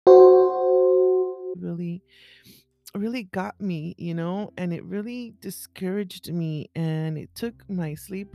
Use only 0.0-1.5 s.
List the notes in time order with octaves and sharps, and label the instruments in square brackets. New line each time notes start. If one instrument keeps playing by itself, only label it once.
[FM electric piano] F#4 C5